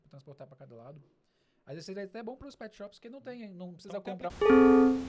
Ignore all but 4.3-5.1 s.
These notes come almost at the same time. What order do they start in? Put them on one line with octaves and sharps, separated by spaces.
G#4 A4 C4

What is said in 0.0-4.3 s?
Pra transportar pra cada lado. Às vezes seria até bom pros pet shops que não tem, não precisa Então comprar